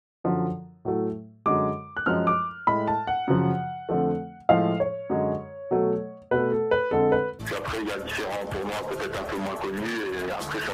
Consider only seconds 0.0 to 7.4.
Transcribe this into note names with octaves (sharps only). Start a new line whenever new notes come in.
F#2 D3 F3
A2 F#3 A3
F#2 D3 G#3 D6
F#6
F#2 F3 G#3 F6
D6
A2 G#3 B5
A5
F#5
F#2 C#3 F3
F2 D3 F3 A3
A2 F3 G#3 F5
C#5
F#2 D3 G#3
B2 F#3 A3
B2 A3 B4
A4
B4
F2 D3 G#3 A4
B4